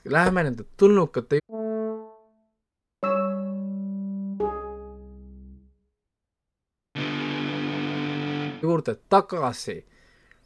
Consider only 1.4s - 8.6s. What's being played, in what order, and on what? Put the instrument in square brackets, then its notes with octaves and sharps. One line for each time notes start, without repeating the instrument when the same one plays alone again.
[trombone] A3
[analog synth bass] G3 [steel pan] C#5 E6
[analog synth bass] C2 [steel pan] G#4
[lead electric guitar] D3 B3